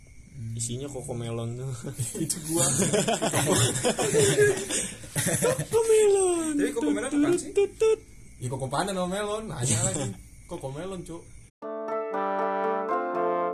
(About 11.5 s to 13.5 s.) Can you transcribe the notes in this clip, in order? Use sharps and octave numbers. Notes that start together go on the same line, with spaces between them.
A3 D4
A4 E5
G3 D4
A4 E5
A3
C4 F4 C5
F3 A3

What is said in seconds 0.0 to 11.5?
Isinya koko melon. Tuh itu gua. Koko melon. Tapi kok komentar apaan sih? Ya kok panen sama melon. Nanya lagi. Kok kok melon cuk